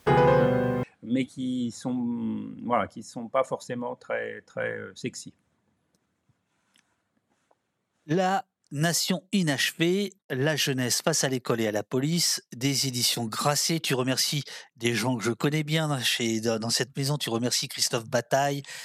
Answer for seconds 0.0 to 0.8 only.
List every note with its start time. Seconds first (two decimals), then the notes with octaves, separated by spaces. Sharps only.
0.06 D2 C3 F3 B3 G#4
0.17 B4
0.27 C5
0.38 B2 G3 B3